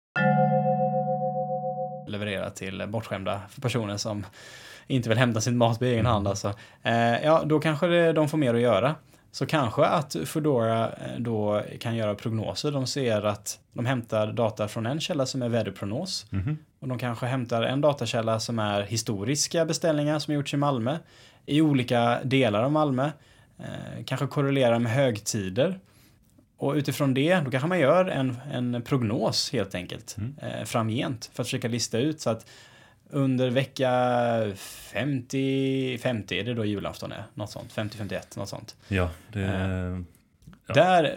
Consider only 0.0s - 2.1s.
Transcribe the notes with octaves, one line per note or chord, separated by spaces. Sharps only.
D3 F#3 G#3 C5 F#5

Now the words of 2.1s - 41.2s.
levererar till bortskämda personer som inte vill hämta sin mat på egen hand alltså. Eh, ja, då kanske de får mer att göra. Så kanske att Foodora eh, då kan göra prognoser. De ser att de hämtar data från en källa som är väderprognos. Mhm. Och de kanske hämtar en datakälla som är historiska beställningar som gjorts i Malmö. I olika delar av Malmö. Eh, kanske korrelerar med högtider. Och utifrån det, då kanske man gör en, en prognos helt enkelt. Mm. Eh, framgent. För att försöka lista ut så att under vecka 50, 50 är det då julafton är? Något sånt. 50-51, något sånt. Ja, det... Eh. Ja. Där